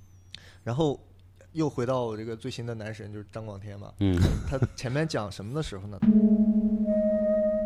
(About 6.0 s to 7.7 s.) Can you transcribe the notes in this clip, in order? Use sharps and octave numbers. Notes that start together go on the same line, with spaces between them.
G#3 A3
D#5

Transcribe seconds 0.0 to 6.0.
然后又回到我这个最新的男神就是张广天嘛，嗯他前面讲什么的时候呢？